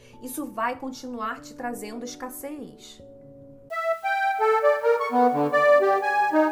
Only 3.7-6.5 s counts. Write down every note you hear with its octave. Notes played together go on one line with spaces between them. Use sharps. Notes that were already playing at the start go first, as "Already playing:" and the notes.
E5
G5
A4
D5
A#4
C#6
B3
D3
D5
G4
G#5
D#4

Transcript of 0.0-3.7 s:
Isso vai continuar te trazendo escassez.